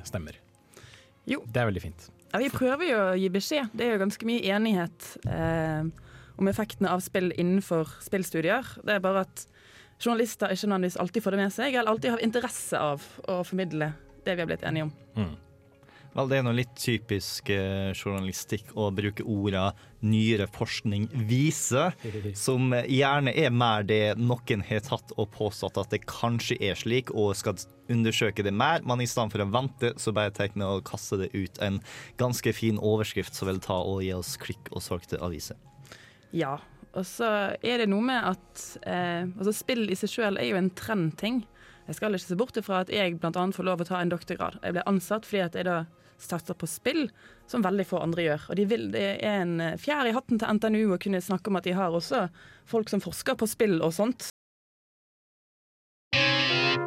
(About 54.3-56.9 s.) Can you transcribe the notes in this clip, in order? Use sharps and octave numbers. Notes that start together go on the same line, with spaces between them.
C3 C#4 D#4 C#5
G2 C#3 F4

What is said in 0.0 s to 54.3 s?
stemmer. Jo. Det er veldig fint. Ja, vi prøver jo å gi beskjed. Det er jo ganske mye enighet eh, om effektene av spill innenfor spillstudier. Det er bare at journalister ikke nødvendigvis alltid får det med seg, eller alltid har interesse av å formidle det vi har blitt enige om. Mm. Vel, det er noe litt typisk eh, journalistikk å bruke orda 'nyere forskning viser', som gjerne er mer det noen har tatt og påstått at det kanskje er slik, og skal undersøke det mer, men i stedet for å vente, så bare tar vi og kaster det ut en ganske fin overskrift som vil ta og gi oss klikk og salg til aviser. Ja. Og så er det noe med at eh, altså spill i seg sjøl er jo en trendting. Jeg skal ikke se bort ifra at jeg bl.a. får lov å ta en doktorgrad. Jeg ble ansatt fordi at jeg da satser på spill, som veldig få andre gjør. Og de vil, det er en fjær i hatten til NTNU å kunne snakke om at de har også folk som forsker på spill og sånt.